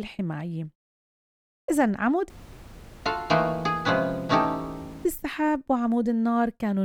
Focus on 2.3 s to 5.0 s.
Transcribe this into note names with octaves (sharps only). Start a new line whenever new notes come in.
F4 F#4 A4 F5
E3 A3 A#3 D#4 F4 F#4
G#4
C3 F3 G#3 C#4 B4
E3 A3 C#4 D#4 G4 A4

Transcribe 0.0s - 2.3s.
الحماية. إذا عمود